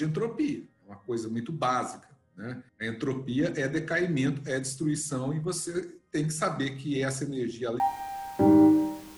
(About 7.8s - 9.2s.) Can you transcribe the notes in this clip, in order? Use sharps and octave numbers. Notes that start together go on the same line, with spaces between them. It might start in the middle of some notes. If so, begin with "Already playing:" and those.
Already playing: G5 A#5
G#2 D#3 G3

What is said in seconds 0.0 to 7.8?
de entropia. É uma coisa muito básica. Né? A entropia é decaimento, é destruição, e você tem que saber que essa energia ela